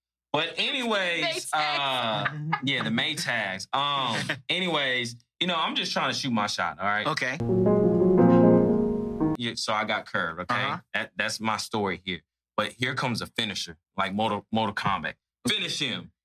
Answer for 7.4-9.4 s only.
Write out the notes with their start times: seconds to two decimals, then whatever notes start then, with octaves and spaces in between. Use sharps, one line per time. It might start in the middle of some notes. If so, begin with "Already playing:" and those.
Already playing: A#2
7.49 F#3
7.66 G#3
7.83 F3
8.00 F#3
8.17 A#2 F3 A#3 C4
8.43 G#3
8.64 A#3
8.69 G#3
9.20 D#3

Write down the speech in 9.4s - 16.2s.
Yeah, so I got curved. Okay. Uh-huh. That that's my story here. But here comes a finisher, like Mortal Mortal Kombat. Finish him.